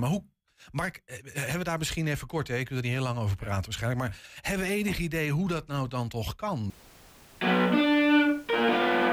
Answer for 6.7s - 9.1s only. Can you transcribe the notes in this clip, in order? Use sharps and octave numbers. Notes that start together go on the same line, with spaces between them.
F#3 B3
D4
F4 A#4
B3 F4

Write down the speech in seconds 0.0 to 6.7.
Maar hoe Mark, hebben we daar misschien even kort, hè? ik wil er niet heel lang over praten waarschijnlijk, maar hebben we enig idee hoe dat nou dan toch kan?